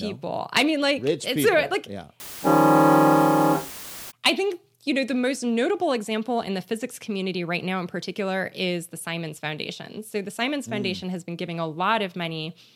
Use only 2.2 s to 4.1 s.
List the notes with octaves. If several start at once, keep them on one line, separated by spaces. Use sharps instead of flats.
D#3 F3 G3 C#4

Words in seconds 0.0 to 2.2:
people i mean like Rich it's people, a, like yeah.